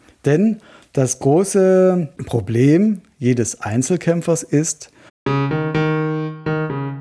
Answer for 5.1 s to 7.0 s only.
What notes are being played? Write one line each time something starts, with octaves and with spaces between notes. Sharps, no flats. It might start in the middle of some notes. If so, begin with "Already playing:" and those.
C#3
D#3
D#3
D#3
C#3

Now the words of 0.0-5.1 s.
Denn das große Problem jedes Einzelkämpfers ist,